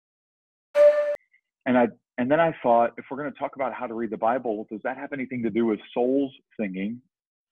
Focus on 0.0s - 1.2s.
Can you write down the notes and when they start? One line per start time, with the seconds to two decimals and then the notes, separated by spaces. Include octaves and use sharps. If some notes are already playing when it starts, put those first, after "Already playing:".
0.75 D5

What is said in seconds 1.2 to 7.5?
And I and then I thought, if we're going to talk about how to read the Bible, does that have anything to do with souls singing?